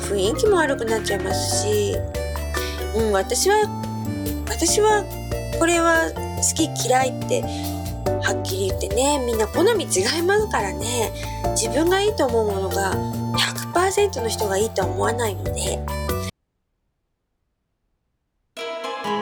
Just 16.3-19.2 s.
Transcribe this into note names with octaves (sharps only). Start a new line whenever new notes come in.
E4 A#4 E5
C5 D5 G#5
G#3 E4 A#5 B5